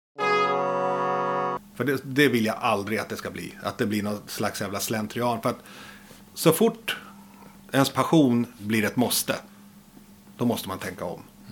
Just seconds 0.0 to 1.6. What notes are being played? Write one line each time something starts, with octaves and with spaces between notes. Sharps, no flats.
C#3 F#3 B3 G#4